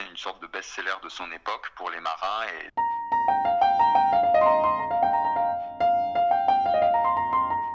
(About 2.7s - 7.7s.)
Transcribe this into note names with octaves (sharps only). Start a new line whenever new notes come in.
A#5
A#5
G5
F5
G5
A#5
G5
F5
F5
D#5
C6
A#5
C6
A#5
F5
G5
A#5
A#5
F5
F5
F5
G5
G5
F5
D#5
F5
A#5
C6
A#5
C6
A#5